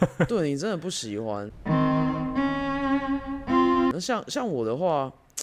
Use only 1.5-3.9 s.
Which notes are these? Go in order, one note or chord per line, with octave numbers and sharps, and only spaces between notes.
D#3 C4
C#4
C4 F4